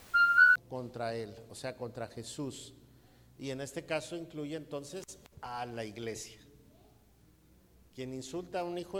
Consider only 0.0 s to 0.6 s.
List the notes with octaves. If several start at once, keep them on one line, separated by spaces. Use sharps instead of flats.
F6
F#6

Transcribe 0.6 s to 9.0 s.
contra él, o sea, contra Jesús. Y en este caso incluye entonces a la iglesia. Quien insulta a un hijo